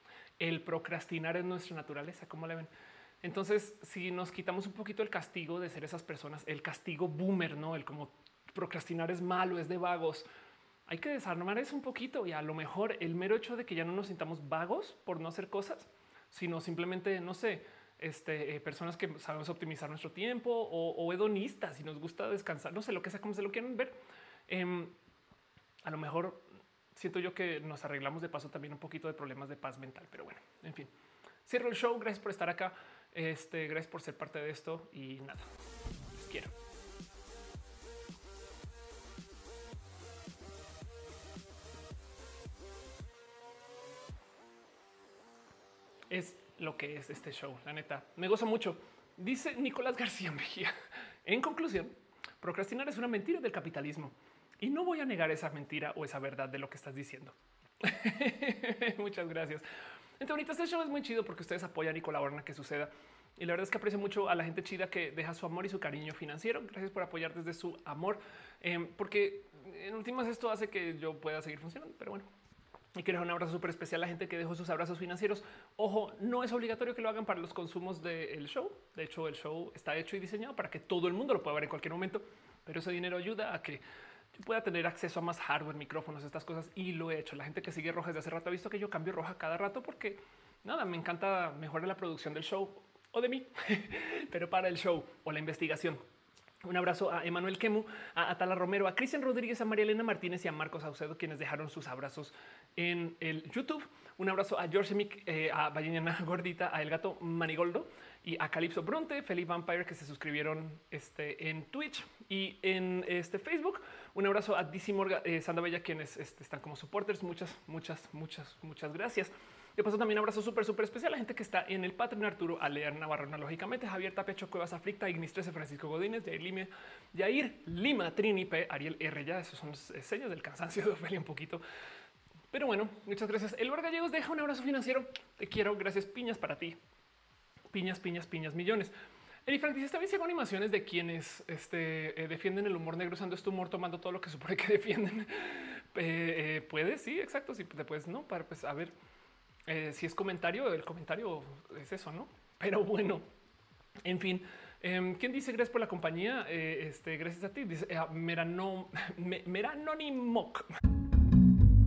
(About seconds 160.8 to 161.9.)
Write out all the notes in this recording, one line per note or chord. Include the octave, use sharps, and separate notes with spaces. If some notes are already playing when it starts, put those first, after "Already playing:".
F1 C#4
D1 F4
B1
G#1 G2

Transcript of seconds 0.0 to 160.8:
El procrastinar es nuestra naturaleza, como le ven. Entonces, si nos quitamos un poquito el castigo de ser esas personas, el castigo boomer, no el como procrastinar es malo, es de vagos. Hay que desarmar eso un poquito y a lo mejor el mero hecho de que ya no nos sintamos vagos por no hacer cosas, sino simplemente, no sé, este, eh, personas que sabemos optimizar nuestro tiempo o, hedonistas si nos gusta descansar, no sé lo que sea, como se lo quieren ver. Em, a lo mejor siento yo que nos arreglamos de paso también un poquito de problemas de paz mental, pero bueno, en fin. Cierro el show. Gracias por estar acá. Este, gracias por ser parte de esto y nada, quiero. Es lo que es este show. La neta, me gozo mucho. Dice Nicolás García Mejía. En conclusión, procrastinar es una mentira del capitalismo y no voy a negar esa mentira o esa verdad de lo que estás diciendo. Muchas gracias. Entonces, ahorita este show es muy chido porque ustedes apoyan y colaboran a que suceda. Y la verdad es que aprecio mucho a la gente chida que deja su amor y su cariño financiero. Gracias por apoyar desde su amor, em, porque en últimas esto hace que yo pueda seguir funcionando. Pero bueno, y quiero un abrazo súper especial a la gente que dejó sus abrazos financieros. Ojo, no es obligatorio que lo hagan para los consumos del show. De hecho, el show está hecho y diseñado para que todo el mundo lo pueda ver en cualquier momento, pero ese dinero ayuda a que pueda tener acceso a más hardware, micrófonos, estas cosas. Y lo he hecho. La gente que sigue roja desde hace rato ha visto que yo cambio roja cada rato porque nada, me encanta mejorar la producción del show o de mí, pero para el show o la investigación. Un abrazo a Emanuel Kemu, a Atala Romero, a Cristian Rodríguez, a María Elena Martínez y a Marcos Saucedo, quienes dejaron sus abrazos en el YouTube. Un abrazo a George Mick, eh, a Ballena Gordita, a El Gato Manigoldo y a Calipso Bronte, Felipe Vampire, que se suscribieron este, en Twitch y en este Facebook. Un abrazo a DC Morga, eh, Bella, quienes este, están como supporters. Muchas, muchas, muchas, muchas gracias. De paso, también abrazo súper, súper especial a la gente que está en el Patreon Arturo, Alear Navarro, lógicamente, Javier Tapecho, Cuevas Aflicta, Ignis 13, Francisco Godínez, Jair Lima, Jair Lima, Trini P, Ariel R. Ya esos son señas del cansancio de Ofelia un poquito. Pero bueno, muchas gracias. El Gallegos deja un abrazo financiero. Te quiero. Gracias. Piñas para ti. Piñas, piñas, piñas, millones. Eli Frank dice también hago animaciones de quienes este, eh, defienden el humor negro usando este humor, tomando todo lo que supone que defienden. Eh, eh, puedes, sí, exacto. Sí, te puedes, no para pues a ver si es comentario, el comentario es eso, no? Pero bueno, en fin, Em, ¿Quién dice gracias por la compañía? Eh, este, gracias a ti. Dice eh, Merano, Meranonimoc.